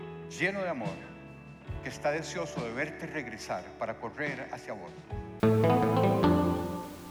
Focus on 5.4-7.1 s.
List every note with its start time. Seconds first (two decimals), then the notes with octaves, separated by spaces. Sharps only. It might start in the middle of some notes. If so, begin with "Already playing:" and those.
5.43 A2 A3
5.64 E3
5.70 B3
5.83 A2
5.97 C4
6.03 G3
6.23 F2 D4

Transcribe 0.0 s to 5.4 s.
lleno de amor que está deseoso de verte regresar para correr hacia vos,